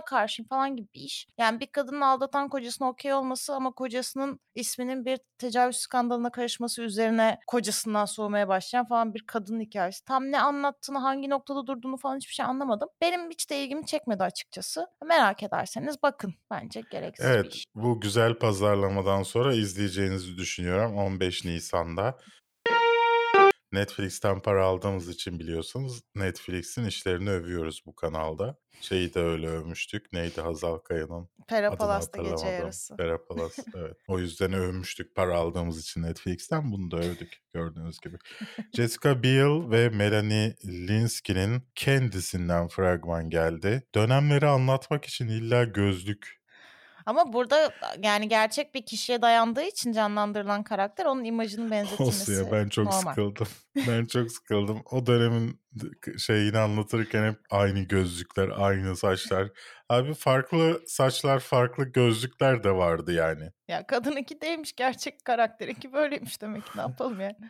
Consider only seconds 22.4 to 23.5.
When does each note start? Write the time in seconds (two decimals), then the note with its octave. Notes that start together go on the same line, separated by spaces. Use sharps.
22.66 A#4
23.34 G4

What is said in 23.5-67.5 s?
Netflix'ten para aldığımız için biliyorsunuz Netflix'in işlerini övüyoruz bu kanalda. Şeyi de öyle övmüştük. Neydi Hazal Kaya'nın Pera adını Palas'ta gece yarısı. Perapalas evet. O yüzden övmüştük para aldığımız için Netflix'ten. Bunu da övdük gördüğünüz gibi. Jessica Biel ve Melanie Linsky'nin kendisinden fragman geldi. Dönemleri anlatmak için illa gözlük Ama burada yani gerçek bir kişiye dayandığı için canlandırılan karakter onun imajının benzetilmesi Olsun ya ben çok normal. sıkıldım. Ben çok sıkıldım. O dönemin şeyini anlatırken hep aynı gözlükler, aynı saçlar. Abi farklı saçlar, farklı gözlükler de vardı yani. Ya kadın iki değilmiş gerçek karakteri ki böyleymiş demek ki ne yapalım yani.